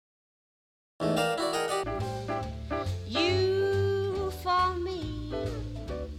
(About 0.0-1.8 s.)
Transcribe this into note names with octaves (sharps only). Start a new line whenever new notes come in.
E2 G#2 A3
A#4 C5 D5 F5 G5 A5
E4 F#4 D5
G#4 A#4 D#5 F#5 G5
G4 D5 D#5 F#5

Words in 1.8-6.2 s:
You for me.